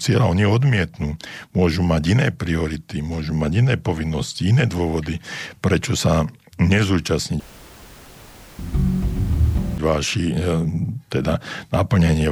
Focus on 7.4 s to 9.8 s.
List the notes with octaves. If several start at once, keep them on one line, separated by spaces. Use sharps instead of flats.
F2
C#3 F#3
A1
F#2
D#2 A#2
F3 G3